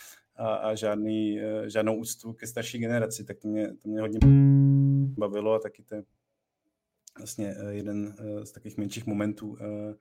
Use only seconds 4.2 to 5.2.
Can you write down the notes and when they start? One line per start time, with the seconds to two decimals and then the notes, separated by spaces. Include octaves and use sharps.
4.21 C#3